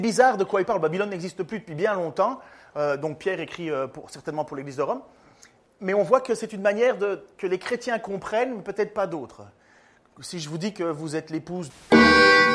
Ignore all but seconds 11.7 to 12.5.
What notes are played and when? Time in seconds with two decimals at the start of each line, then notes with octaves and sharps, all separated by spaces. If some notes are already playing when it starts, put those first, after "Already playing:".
11.92 D#2 G4 B4 C#6 F#6 C#7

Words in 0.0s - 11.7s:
bizarre de quoi il parle. Babylone n'existe plus depuis bien longtemps, euh, donc Pierre écrit euh, certainement pour l'Église de Rome, mais on voit que c'est une manière que les chrétiens comprennent, mais peut-être pas d'autres. Si je vous dis que vous êtes l'épouse